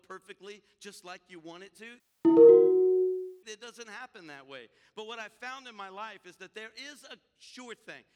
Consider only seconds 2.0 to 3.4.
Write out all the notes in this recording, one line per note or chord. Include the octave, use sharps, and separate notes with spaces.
E4
A#4
F#4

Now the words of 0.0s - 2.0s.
perfectly just like you want it to.